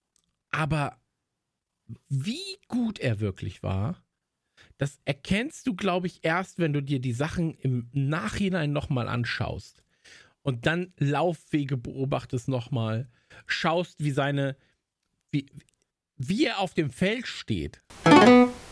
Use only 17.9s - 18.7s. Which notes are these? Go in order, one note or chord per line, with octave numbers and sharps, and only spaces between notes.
E3
D4
F#4
G#3
B3